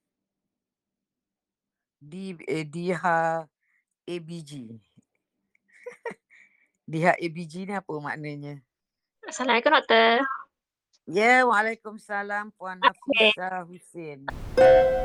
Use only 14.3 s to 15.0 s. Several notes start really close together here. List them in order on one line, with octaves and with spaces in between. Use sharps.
C5 F#5 E5